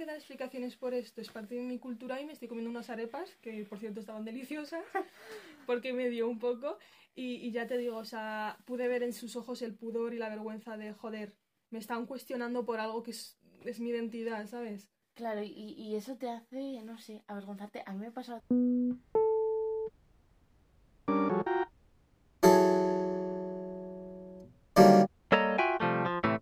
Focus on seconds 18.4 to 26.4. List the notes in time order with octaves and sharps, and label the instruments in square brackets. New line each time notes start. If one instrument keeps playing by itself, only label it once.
[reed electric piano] B3
A4
[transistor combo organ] G3 C#4 D4 A#4 D6
F3 G3 F#4 G#4 A4 C#5
F4 F#4 G5 A#5
[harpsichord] E3 F#3 G#4 A4
D3 D#3 F#3 G3 A#3
[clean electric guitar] G3 A#3 A4 C#5 D#5 A#5
F4 F#4 E5 G5 G#5
C3 F3 G3 A3
F3
A2 C3 E3 A3